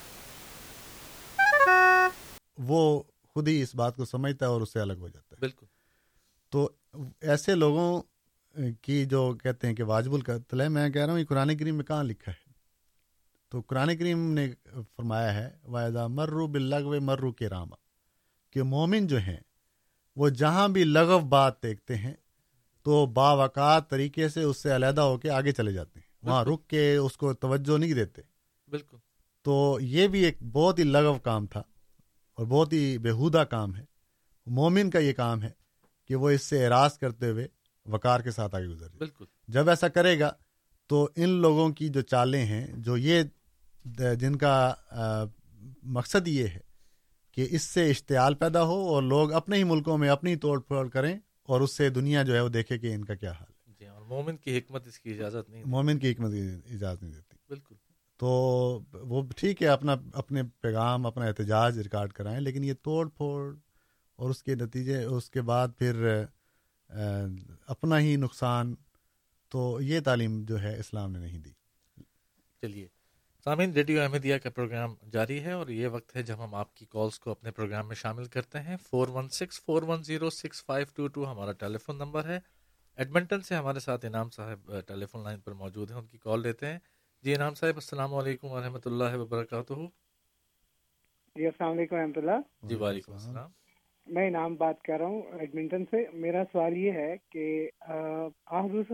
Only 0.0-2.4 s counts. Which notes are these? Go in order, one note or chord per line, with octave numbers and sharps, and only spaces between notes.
G5
G#5
D5
C#5
F#4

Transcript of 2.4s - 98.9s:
وہ خود ہی اس بات کو سمجھتا ہے اور اس سے الگ ہو جاتا ہے۔ بالکل۔ تو ایسے لوگوں کی جو کہتے ہیں کہ واجب القتل ہے میں کہہ رہا ہوں یہ قرآن کریم میں کہاں لکھا ہے؟ تو قرآن کریم نے فرمایا ہے واحدہ مرو بلغو مرو کے راما کہ مومن جو ہیں وہ جہاں بھی لغو بات دیکھتے ہیں تو باوقات طریقے سے اس سے علیحدہ ہو کے آگے چلے جاتے ہیں۔ وہاں رک کے اس کو توجہ نہیں دیتے۔ بالکل۔ تو یہ بھی ایک بہت ہی لغو کام تھا۔ اور بہت ہی بےحودہ کام ہے۔ مومن کا یہ کام ہے کہ وہ اس سے اعراض کرتے ہوئے وقار کے ساتھ آگے گزر جائے۔ بالکل۔ جب ایسا کرے گا تو ان لوگوں کی جو چالیں ہیں جو یہ جن کا مقصد یہ ہے کہ اس سے اشتعال پیدا ہو اور لوگ اپنے ہی ملکوں میں اپنی توڑ پھوڑ کریں اور اس سے دنیا جو ہے وہ دیکھے کہ ان کا کیا حال ہے۔ جی ہاں اور مومن کی حکمت اس کی اجازت نہیں مومن کی حکمت اجازت نہیں دیتی۔ بالکل۔ تو وہ ٹھیک ہے، اپنا، اپنے پیغام، اپنا احتجاج ریکارڈ کرائیں، لیکن یہ توڑ پھوڑ اور اس کے نتیجے، اس کے بعد پھر اپنا ہی نقصان تو یہ تعلیم جو ہے اسلام نے نہیں دی۔ چلیے، سامعین، ریڈیو احمدیہ کا پروگرام جاری ہے اور یہ وقت ہے جب ہم آپ کی کالز کو اپنے پروگرام میں شامل کرتے ہیں۔ Four one six four one zero six five two two ہمارا ٹیلی فون نمبر ہے۔ ایڈمنٹن سے ہمارے ساتھ انعام صاحب ٹیلی فون لائن پر موجود ہیں، ان کی کال لیتے ہیں۔ جی انعام صاحب السلام علیکم ورحمۃ اللہ وبرکاتہ۔ جی السلام علیکم رحمۃ اللہ۔ جی وعلیکم السلام۔ میں انعام بات کر رہا ہوں ایڈمنٹن سے۔ میرا سوال یہ ہے کہ حضور صلی